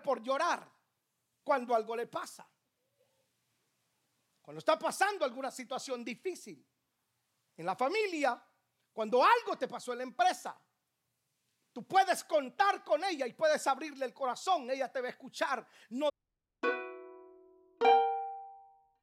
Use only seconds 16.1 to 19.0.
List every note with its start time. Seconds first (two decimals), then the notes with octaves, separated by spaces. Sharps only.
16.63 E4 F#4 B4
17.81 A#4 G5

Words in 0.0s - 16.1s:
por llorar cuando algo le pasa. Cuando está pasando alguna situación difícil en la familia, cuando algo te pasó en la empresa, Tú puedes contar con ella y puedes abrirle el corazón. Ella te va a escuchar. No